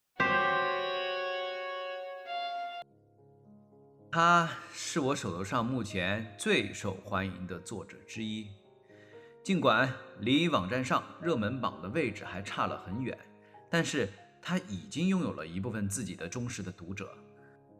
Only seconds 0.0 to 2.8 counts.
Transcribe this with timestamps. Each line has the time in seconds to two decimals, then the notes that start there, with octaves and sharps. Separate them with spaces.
0.20 F#4 G4 C5 C#5
2.26 F5